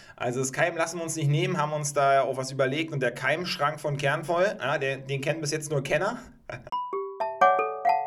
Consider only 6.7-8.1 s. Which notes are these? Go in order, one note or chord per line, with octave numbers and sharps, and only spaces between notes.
B5
G4
E5 A5
C#5 D5 E5 F#5 G#5 D6
A4
F5 F#5 A5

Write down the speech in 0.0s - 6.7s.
Also das Keim lassen wir uns nicht nehmen, haben uns da auch was überlegt und der Keimschrank von Kernvoll, ja, der, den kennen bis jetzt nur Kenner,